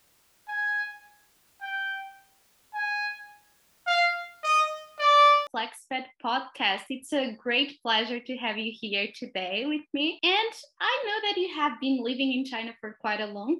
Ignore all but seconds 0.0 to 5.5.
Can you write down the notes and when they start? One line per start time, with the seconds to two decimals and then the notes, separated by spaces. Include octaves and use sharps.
0.48 G#5
1.62 G5
2.74 G#5
3.87 F5
4.44 D#5
5.00 D5